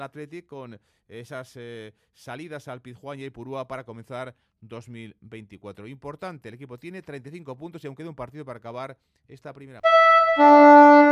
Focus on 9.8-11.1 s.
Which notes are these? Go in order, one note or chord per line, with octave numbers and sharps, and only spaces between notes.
E5
D4